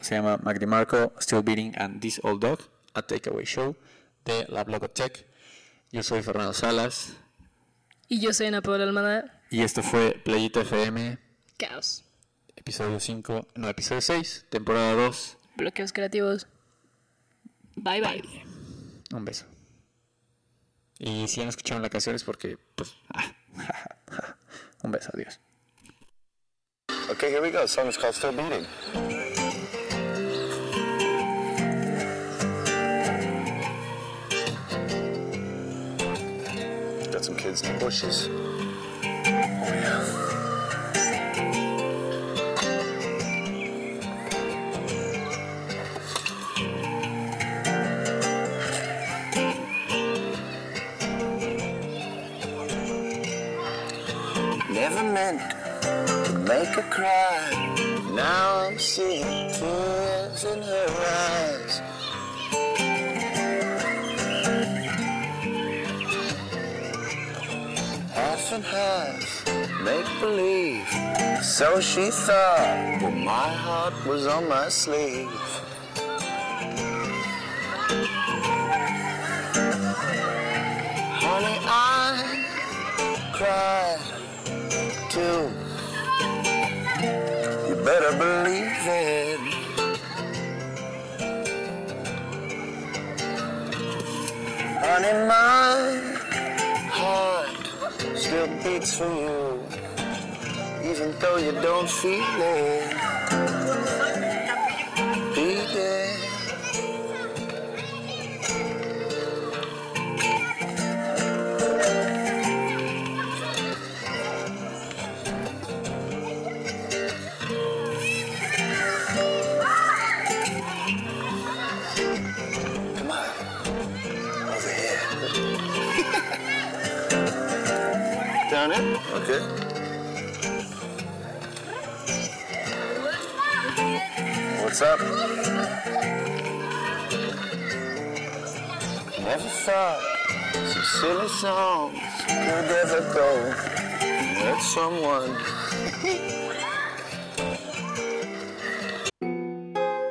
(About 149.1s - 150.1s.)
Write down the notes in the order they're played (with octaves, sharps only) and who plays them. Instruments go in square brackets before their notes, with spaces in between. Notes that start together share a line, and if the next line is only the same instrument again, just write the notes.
[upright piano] F3 B3 C#7
[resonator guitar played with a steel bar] G#4 [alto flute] C5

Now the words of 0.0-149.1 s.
Se llama Mac DiMarco, Still Beating and This Old Dog, A Takeaway Show de la Blogotech. Yo soy Fernando Salas y yo soy Ana Paula Almada. y esto fue Playita FM, Caos. episodio 5, no, episodio 6, temporada 2. Bloqueos creativos. Bye bye. Un beso. Y si ya no escucharon la canción es porque, pues, un beso, adiós. Okay, here we go. The song is called Still Beating. Some the bushes. Oh, yeah. Never meant to make her cry. Now I'm seeing tears in her eyes. And half, make believe. So she thought that my heart was on my sleeve. Honey, I cried too. You better believe it. Honey, my heart still for you, even though you don't feel it. It. Some silly songs could ever go hurt someone.